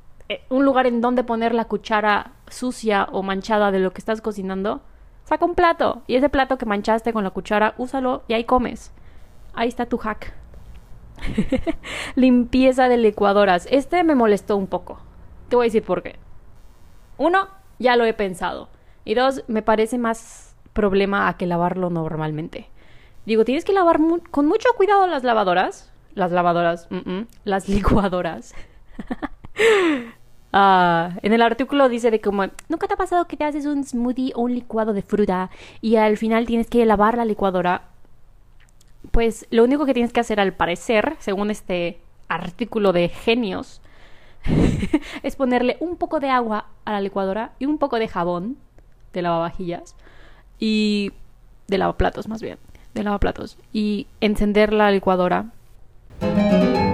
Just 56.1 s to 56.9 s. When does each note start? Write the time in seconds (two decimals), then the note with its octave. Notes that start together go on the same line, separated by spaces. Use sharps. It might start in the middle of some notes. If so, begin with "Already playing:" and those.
56.21 G#2 E3 F3 G#3 E4
56.35 G#3 D#5 G5
56.49 F#3 C#4 F#4 C#5 D#5
56.61 B3 C4 G4 A4 B4
56.74 E2 G2 A#2 A4 G#5